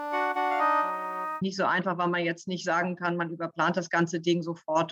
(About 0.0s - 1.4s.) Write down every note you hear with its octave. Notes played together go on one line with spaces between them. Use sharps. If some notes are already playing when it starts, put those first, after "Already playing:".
Already playing: D4
F#4 F#5
D4 F#4 F#5
F5
D#4 D#5
F#3